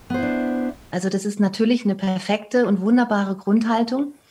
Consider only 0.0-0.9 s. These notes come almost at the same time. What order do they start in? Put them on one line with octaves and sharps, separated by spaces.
B3 C5 E4 D4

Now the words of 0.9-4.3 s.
Also das ist natürlich eine perfekte und wunderbare Grundhaltung,